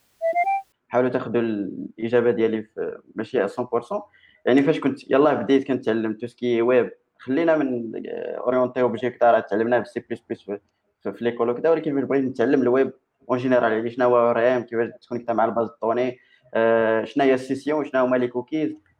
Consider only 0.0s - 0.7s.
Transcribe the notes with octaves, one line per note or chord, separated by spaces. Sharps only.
E5
F5
G5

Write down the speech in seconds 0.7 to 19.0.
حاولوا تاخذوا الإجابة ديالي في ماشي 100% يعني فاش كنت يلاه بديت كنتعلم tout ce qui web خلينا من orienté objet راه تعلمناه بالسي بلس بلس في ليكول وكذا ولكن فاش بغيت نتعلم الـ web en général يعني شنو هو ORM كيفاش تـ connecter مع الـ base de données آه شنو هي الـ session شنو هما les cookies